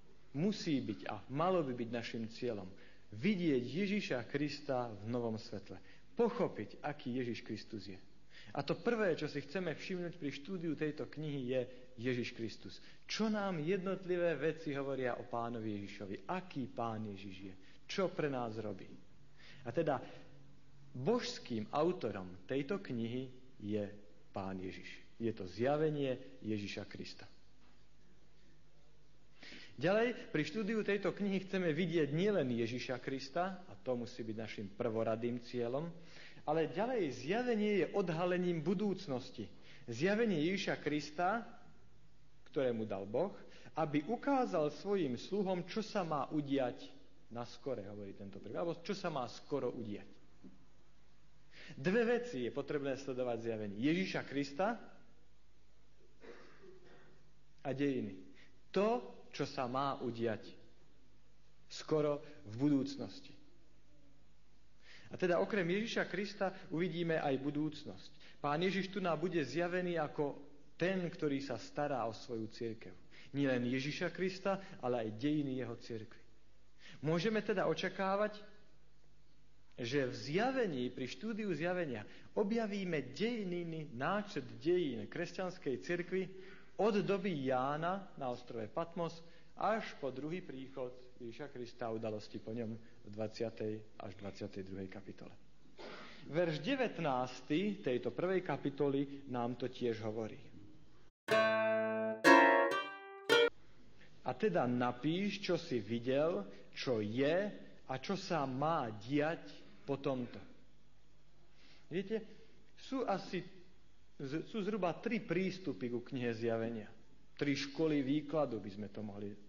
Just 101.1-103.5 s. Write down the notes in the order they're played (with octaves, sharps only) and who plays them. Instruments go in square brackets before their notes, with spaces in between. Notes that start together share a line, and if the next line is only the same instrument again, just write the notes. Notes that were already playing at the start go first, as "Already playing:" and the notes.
[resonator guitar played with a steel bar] A2 A3
C#4 E4 F4 A#4 C5 C#5
G4
A4 A#4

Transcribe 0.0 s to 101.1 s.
musí byť a malo by byť našim cieľom vidieť Ježiša Krista v novom svetle. Pochopiť, aký Ježiš Kristus je. A to prvé, čo si chceme všimnúť pri štúdiu tejto knihy, je Ježiš Kristus. Čo nám jednotlivé veci hovoria o pánovi Ježišovi? Aký pán Ježiš je? Čo pre nás robí? A teda božským autorom tejto knihy je pán Ježiš. Je to zjavenie Ježiša Krista. Ďalej, pri štúdiu tejto knihy chceme vidieť nielen Ježiša Krista, a to musí byť našim prvoradým cieľom, ale ďalej zjavenie je odhalením budúcnosti. Zjavenie Ježiša Krista, ktorému dal Boh, aby ukázal svojim sluhom, čo sa má udiať na skore, hovorí tento príbeh, alebo čo sa má skoro udiať. Dve veci je potrebné sledovať zjavenie. Ježiša Krista a dejiny. To, čo sa má udiať skoro v budúcnosti. A teda okrem Ježiša Krista uvidíme aj budúcnosť. Pán Ježiš tu nám bude zjavený ako ten, ktorý sa stará o svoju církev. Nie len Ježiša Krista, ale aj dejiny jeho církvy. Môžeme teda očakávať, že v zjavení, pri štúdiu zjavenia, objavíme dejiny, náčrt dejín kresťanskej cirkvi, od doby Jána na ostrove Patmos až po druhý príchod Ježiša Krista a udalosti po ňom v 20. až 22. kapitole. Verš 19. tejto prvej kapitoly nám to tiež hovorí.